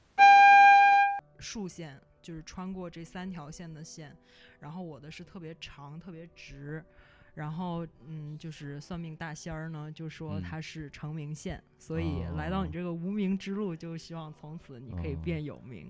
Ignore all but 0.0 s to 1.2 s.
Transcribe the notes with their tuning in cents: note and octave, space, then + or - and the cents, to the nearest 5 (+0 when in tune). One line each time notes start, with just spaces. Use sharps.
G5 +40